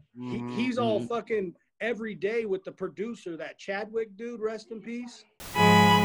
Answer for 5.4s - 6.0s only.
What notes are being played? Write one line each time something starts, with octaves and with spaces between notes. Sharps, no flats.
G#2 F3 G#3 G#5 B5